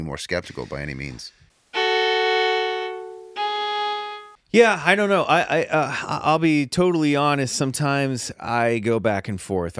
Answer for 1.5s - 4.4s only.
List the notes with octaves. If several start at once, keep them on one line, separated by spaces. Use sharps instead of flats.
F#4 A4
G#4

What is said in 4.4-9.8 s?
Yeah, I don't know. I, I uh, I'll be totally honest. Sometimes I go back and forth.